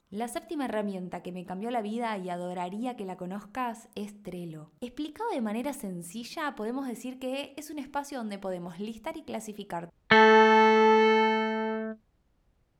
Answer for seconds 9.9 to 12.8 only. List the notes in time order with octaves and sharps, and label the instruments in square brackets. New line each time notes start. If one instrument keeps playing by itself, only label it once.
[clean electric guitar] A3 [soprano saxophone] A4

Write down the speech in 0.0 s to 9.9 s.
La séptima herramienta que me cambió la vida y adoraría que la conozcas es Trello. Explicado de manera sencilla, podemos decir que es un espacio donde podemos listar y clasificar